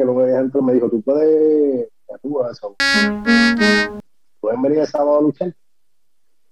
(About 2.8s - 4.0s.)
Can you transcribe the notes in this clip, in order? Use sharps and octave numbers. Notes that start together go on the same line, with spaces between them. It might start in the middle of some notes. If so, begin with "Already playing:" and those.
Already playing: C#4
G#3
A#3 C#4
G#3 D#4